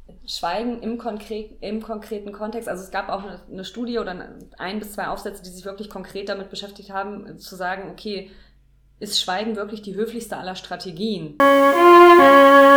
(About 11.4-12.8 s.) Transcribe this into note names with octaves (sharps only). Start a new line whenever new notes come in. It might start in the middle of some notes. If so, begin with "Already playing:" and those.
Already playing: C#4
F4
C#4